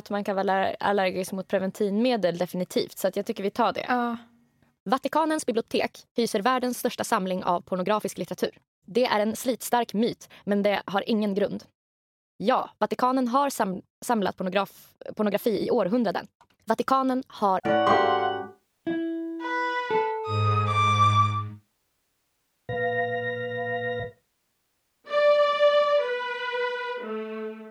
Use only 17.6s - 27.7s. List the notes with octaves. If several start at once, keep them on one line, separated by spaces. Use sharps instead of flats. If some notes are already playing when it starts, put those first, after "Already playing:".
A2 C#4 D5 F#5
G#2 F#4 G4 A4 F5 C6
E4
B4
A4
G#2 D#6
D6
A#2 B4 F5 A#6
D5
B4
A3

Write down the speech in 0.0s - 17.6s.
att man kan vara aller- allergisk mot preventivmedel definitivt. Så att jag tycker vi tar det. Ja. Vatikanens bibliotek hyser världens största samling av pornografisk litteratur. Det är en slitstark myt, men det har ingen grund. Ja, Vatikanen har sam- samlat pornograf- pornografi i århundraden. Vatikanen har